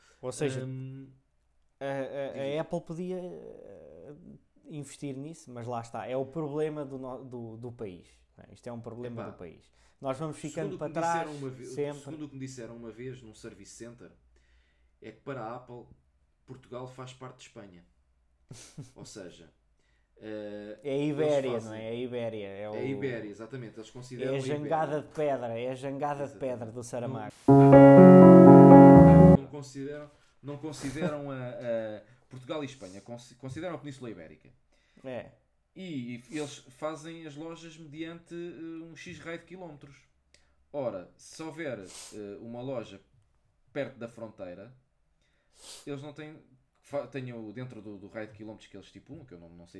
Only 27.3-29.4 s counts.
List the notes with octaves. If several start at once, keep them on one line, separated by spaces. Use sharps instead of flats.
C#3
C#4
F#3
E4
C#3
C#4
E2
F#3